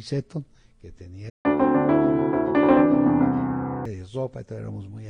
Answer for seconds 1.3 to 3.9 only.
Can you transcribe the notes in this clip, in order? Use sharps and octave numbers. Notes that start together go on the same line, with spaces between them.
D2 D4
D2 C4
D3 D4
D2 E4
C3
D2
D2 E4
D2
D4
D2
C4
E3 D4
C3
E2
C2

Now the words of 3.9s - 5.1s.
de ropa, entonces éramos muy